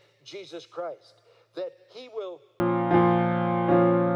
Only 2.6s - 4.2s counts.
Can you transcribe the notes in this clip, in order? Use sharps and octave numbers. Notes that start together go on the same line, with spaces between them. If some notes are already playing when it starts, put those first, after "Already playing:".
Already playing: A#2 F3 C#4
A#2 F3
A#2 F3 C#4